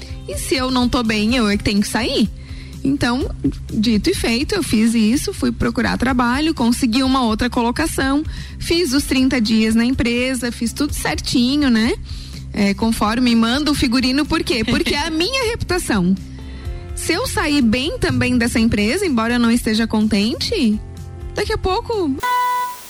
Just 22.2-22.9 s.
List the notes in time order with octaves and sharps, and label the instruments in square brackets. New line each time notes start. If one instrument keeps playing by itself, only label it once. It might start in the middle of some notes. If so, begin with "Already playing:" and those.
[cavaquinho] B4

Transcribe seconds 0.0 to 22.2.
E se eu não tô bem, eu é que tenho que sair. Então, dito e feito, eu fiz isso, fui procurar trabalho, consegui uma outra colocação, fiz os 30 dias na empresa, fiz tudo certinho, né? É, conforme manda o figurino, por quê? Porque é a minha reputação. Se eu sair bem também dessa empresa, embora eu não esteja contente, daqui a pouco,